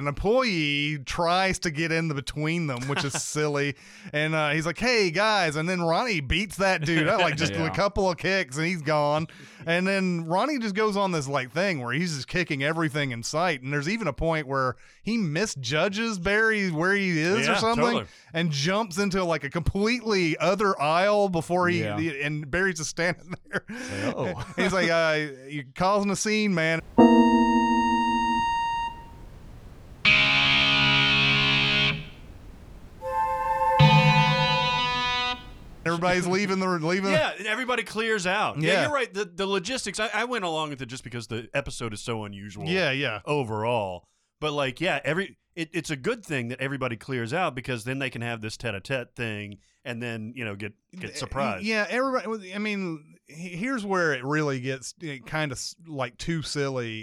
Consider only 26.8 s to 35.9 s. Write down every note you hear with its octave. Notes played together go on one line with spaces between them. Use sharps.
A#3 B3 E4 A#5
C#3 G#3
C5 A5
D3 D#3 G#3 B3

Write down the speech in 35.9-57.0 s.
Everybody's leaving the leaving." Yeah, and everybody clears out. Yeah, Yeah. you're right. The the logistics. I, I went along with it just because the episode is so unusual. yeah, yeah. overall. But like, yeah, every it, it's a good thing that everybody clears out because then they can have this tete-a-tete thing, and then you know get get surprised. Yeah, everybody. I mean, he- here's where it really gets kind of like too silly.